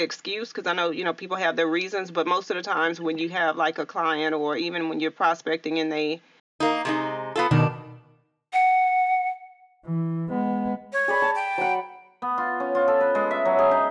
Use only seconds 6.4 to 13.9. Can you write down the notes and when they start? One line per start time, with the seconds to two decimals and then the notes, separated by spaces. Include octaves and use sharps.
6.60 A#3 D#4
6.85 C3 G#3 D#4
7.36 B3 F4 A4
7.51 B2 D#3 D4
8.53 F#5
9.86 E3
10.30 G#3 B3
10.93 C#5
11.08 G#4 D5 B5
11.22 A5
11.35 G5
11.58 F#3 F#5
12.22 B3
12.38 F4
12.60 C#4
12.75 F4
12.88 A4
13.01 B4
13.15 G#3
13.31 E5
13.45 F#3
13.59 G#4
13.71 D#4